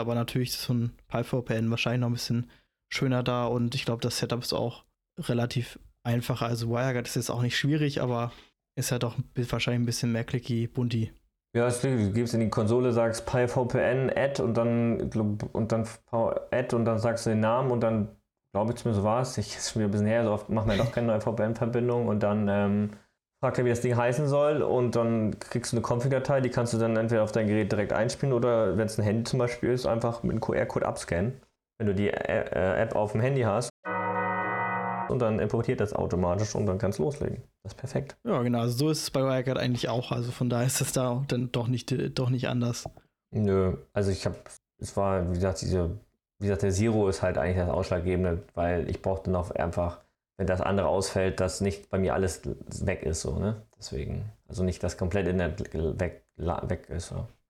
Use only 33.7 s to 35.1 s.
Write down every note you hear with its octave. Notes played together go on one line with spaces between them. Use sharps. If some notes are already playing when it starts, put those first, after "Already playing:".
G#2 F#3 B4 D#5
B4 D#5
A#2 F#3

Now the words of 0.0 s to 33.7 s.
aber natürlich ist so ein PyVPN wahrscheinlich noch ein bisschen schöner da und ich glaube, das Setup ist auch relativ einfacher. Also WireGuard ist jetzt auch nicht schwierig, aber ist halt auch wahrscheinlich ein bisschen mehr clicky, bunti. Ja, du gibst in die Konsole, sagst PyVPN, add und dann und dann add und dann sagst du den Namen und dann glaube ich zumindest war es, ich ist wieder ein bisschen her, so oft machen wir doch keine neue VPN-Verbindung und dann ähm, fragt er, wie das Ding heißen soll und dann kriegst du eine Config-Datei, die kannst du dann entweder auf dein Gerät direkt einspielen oder wenn es ein Handy zum Beispiel ist, einfach mit einem QR-Code abscannen. Wenn du die äh, App auf dem Handy hast